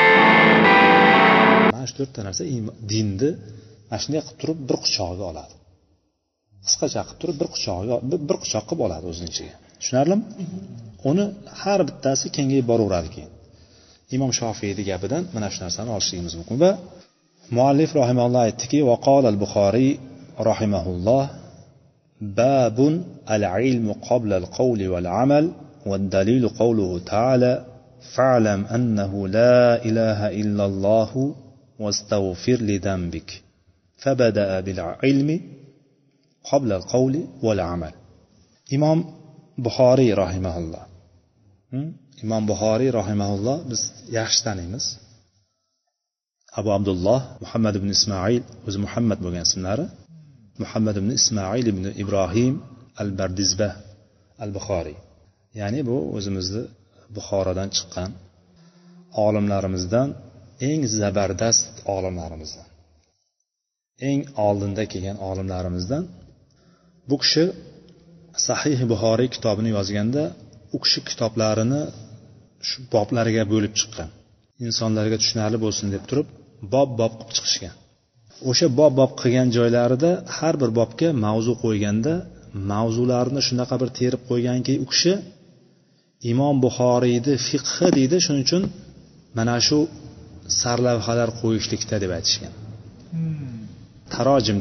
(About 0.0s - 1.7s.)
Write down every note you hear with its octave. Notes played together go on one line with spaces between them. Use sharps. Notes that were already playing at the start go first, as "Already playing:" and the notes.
Already playing: A4 C5
F#2 E3 A3
G4 B4
F#2 F#3 A3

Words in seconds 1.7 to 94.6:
Mana shu to'rtta narsa dinni mana shunday qilib turib bir quchog'iga oladi. Qisqacha qilib turib bir quchog'iga bir quchoq qilib oladi o'zini ichiga. Tushunarlimi uni har bittasi kengayib boraveradi keyin imom shofiyni gapidan mana shu narsani olishligimiz mumkin va muallif rahimalloh aytdiki vaqol al buxoriy rahimahulloh babun al ilmu qabla al qawli val amal والدليل قوله تعالى فاعلم أنه لا إله إلا الله واستغفر لذنبك فبدأ بالعلم قبل القول والعمل إمام buxoriy rohimaulloh hm? imom buxoriy rohimaulloh biz yaxshi taniymiz. Abu abdulloh muhammad ibn ismoil o'zi muhammad bo'lgan ismlari. Muhammad ibn ismoil ibn ibrohim al bardizba al buxoriy ya'ni bu o'zimizni buxorodan chiqqan olimlarimizdan eng zabardast olimlarimizdan eng oldinda kelgan olimlarimizdan bu kishi sahih buxoriy kitobini yozganda u kishi kitoblarini shu boblariga bo'lib chiqqan. Insonlarga tushunarli bo'lsin deb turib bob bob qilib chiqishgan. O'sha bob bob qilgan joylarida har bir bobga mavzu qo'yganda mavzularni shunaqa bir terib qo'yganki u kishi imom buxoriyni fiqhi deydi shuning uchun mana shu sarlavhalar qo'yishlikda deb aytishgan. Tarojim